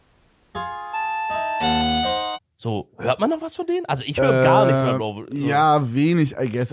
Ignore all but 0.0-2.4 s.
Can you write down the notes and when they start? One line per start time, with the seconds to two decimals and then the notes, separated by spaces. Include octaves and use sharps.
0.55 F4 G#4 C#6
0.94 A5
1.30 D#4 E4
1.61 D#2 F#5
2.03 D#4 C5 C#6